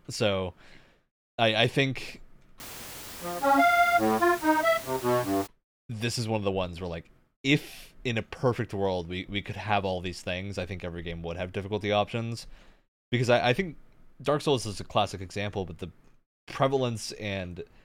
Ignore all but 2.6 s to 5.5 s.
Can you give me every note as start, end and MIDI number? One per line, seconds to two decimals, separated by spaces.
3.22 3.38 53
3.42 3.58 61
3.58 3.97 77
3.98 4.17 45
4.21 4.34 65
4.42 4.61 63
4.63 4.76 76
4.85 4.96 48
5.01 5.22 47
5.23 5.41 43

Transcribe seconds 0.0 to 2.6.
So I I think